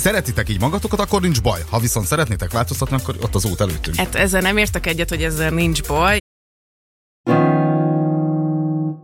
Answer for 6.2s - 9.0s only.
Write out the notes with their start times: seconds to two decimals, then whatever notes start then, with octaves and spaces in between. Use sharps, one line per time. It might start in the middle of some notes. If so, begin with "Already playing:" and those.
7.26 D#3 F3 B3 C#4 E4 F4